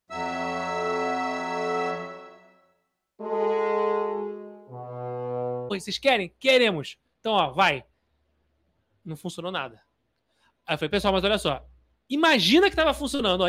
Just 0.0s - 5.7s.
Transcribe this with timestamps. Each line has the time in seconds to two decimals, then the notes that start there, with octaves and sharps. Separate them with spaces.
0.10 F2 F#3 E5 E6
3.21 G#3 F#4 A4
4.69 B2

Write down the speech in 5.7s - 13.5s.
Vocês querem? Queremos. Então, ó, vai. Não funcionou nada. Aí eu falei, pessoal, mas olha só. Imagina que estava funcionando, ó.